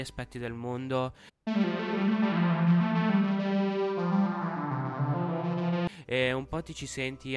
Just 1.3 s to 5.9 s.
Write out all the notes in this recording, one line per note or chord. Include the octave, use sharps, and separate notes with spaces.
A3
G3
F3
A3
G3
A3
G3
E3
F3
E3
F3
A3
A3
G3
G3
G3
F3
G3
F3
E3
D3
C3
C3
D3
F3
E3
F3
F3
F3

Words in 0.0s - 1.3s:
aspetti del mondo